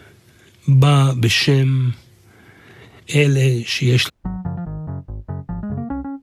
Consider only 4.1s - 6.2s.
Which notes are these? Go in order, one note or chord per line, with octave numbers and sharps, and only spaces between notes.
G#1 F#3
F#2 C#3 F3
F3
G#1 D#3
F#2 C#3
G#1
F#2 C#3
G#1 F3
G#3
F#2 C#3
A#3
C2 C#4
C#4